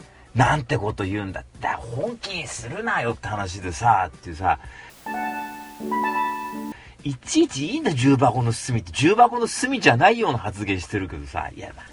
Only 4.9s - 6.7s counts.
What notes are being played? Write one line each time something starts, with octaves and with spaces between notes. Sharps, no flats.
A3 D4 F#4 A5
F#5
A5
A3 D4 F#4
B5
A5
B5
A3 D4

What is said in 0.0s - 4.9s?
なんてこと言うんだ。だ本気にするなよって話でさ、ってさ、